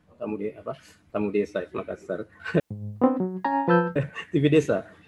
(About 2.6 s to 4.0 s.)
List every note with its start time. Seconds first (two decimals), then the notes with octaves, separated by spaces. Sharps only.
2.71 G#2
3.01 B3 C4 D4
3.20 F#3
3.45 C#4 G#5 A#5
3.68 F3 B4 A5 E6 G6